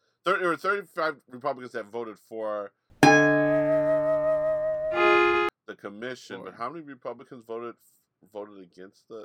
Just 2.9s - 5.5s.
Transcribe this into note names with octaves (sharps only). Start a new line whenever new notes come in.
D3 D#5 G#5
F4 G#4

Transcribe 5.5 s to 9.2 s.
the commission, but how many Republicans voted voted against the?